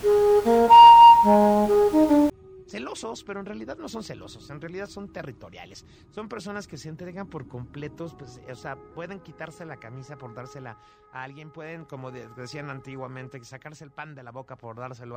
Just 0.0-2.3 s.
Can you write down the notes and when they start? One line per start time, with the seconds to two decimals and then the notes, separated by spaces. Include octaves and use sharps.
0.04 G#4
0.44 A#3
0.69 A#5
1.23 G#3
1.67 G#4
1.92 D#4
2.08 D4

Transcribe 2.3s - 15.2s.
celosos, pero en realidad no son celosos, en realidad son territoriales. Son personas que se entregan por completos, pues, o sea, pueden quitarse la camisa por dársela a alguien, pueden, como de- decían antiguamente, sacarse el pan de la boca por dárselo